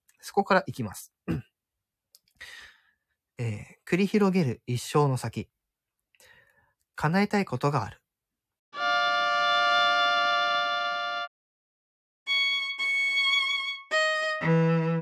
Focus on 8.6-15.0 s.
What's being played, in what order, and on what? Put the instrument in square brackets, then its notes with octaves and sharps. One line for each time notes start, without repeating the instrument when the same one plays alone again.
[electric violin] D5 F5
[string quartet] C#6
C#6
D#5
E3